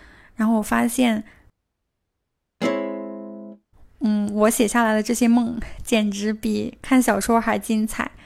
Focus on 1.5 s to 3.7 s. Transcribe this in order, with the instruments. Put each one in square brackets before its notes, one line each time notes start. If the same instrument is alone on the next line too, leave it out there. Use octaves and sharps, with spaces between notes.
[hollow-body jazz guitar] G#3 C4 E4 C#5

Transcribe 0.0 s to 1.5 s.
然后我发现，